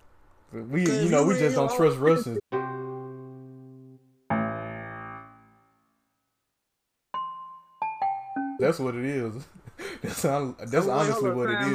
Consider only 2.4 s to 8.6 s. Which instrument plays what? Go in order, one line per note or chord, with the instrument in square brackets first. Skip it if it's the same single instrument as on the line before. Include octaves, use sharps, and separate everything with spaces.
[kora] C3 F#4 G4 C5
[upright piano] A1
[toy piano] C6
A5
G5
C#4